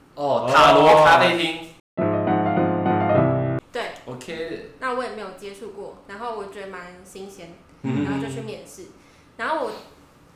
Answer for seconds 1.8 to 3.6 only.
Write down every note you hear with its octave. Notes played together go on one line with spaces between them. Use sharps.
G#2 F3 E5
D#5
G#2 F3 F#5
F5
G#2 F3 F#5
G#2 F3 F#5
F5
D#5
C2 C3 E3 E5